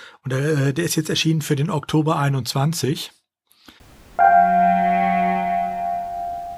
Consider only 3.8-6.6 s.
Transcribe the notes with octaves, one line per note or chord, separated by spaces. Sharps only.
F#3 F5 G5